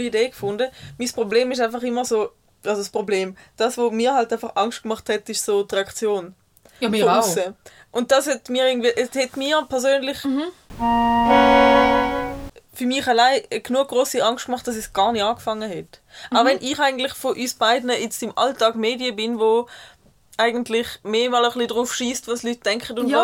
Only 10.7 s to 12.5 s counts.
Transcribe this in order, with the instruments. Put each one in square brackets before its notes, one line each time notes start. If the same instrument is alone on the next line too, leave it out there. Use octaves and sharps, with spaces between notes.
[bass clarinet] A#3 [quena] A#5
[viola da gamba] C#4 [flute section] B4 C#5 F#5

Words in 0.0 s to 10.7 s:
Idee gefunden. Mein Problem ist einfach immer so, also das Problem, das, was mir halt einfach Angst gemacht hat, ist so die Reaktion Ja, mir von auch. Und das hat mir irgendwie, es hat mir persönlich Mhm.